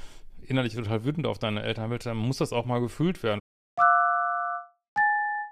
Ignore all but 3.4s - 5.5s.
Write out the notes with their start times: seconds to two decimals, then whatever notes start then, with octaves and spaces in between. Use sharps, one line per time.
3.77 F5 D6 E6 F#6
4.96 G#5 A6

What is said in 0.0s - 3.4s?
innerlich total wütend auf deine Eltern bist, dann muss das auch mal gefühlt werden.